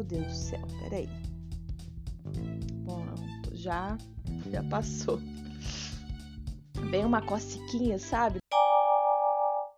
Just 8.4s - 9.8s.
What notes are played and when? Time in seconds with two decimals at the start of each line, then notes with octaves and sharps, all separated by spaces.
8.52 D5 G5 G#5 A#5 D6